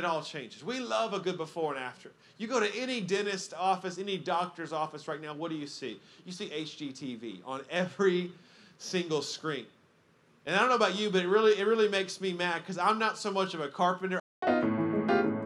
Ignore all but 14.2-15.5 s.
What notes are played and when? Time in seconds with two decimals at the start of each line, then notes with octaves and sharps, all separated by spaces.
14.42 F#4
14.47 B3 D#4 F4
14.62 A2
14.78 E3
14.93 G#3
15.08 B3 F4 G4
15.24 A2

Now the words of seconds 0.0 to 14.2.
all changes. We love a good before and after. You go to any dentist office, any doctor's office right now, what do you see? You see HGTV on every single screen. And I don't know about you, but it really it really makes me mad because I'm not so much of a carpenter.